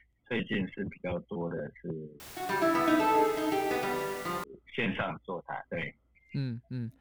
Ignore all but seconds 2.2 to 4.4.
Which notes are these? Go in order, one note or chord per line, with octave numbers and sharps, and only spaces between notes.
F#4
G3
E4
B3
D#4
A4
G#4
D#4
G4
B3
G3
F3